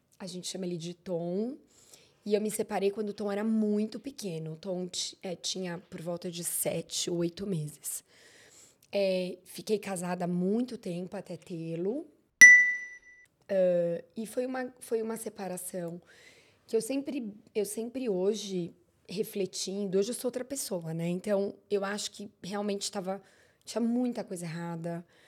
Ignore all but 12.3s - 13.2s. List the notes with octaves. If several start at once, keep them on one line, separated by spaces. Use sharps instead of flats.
B6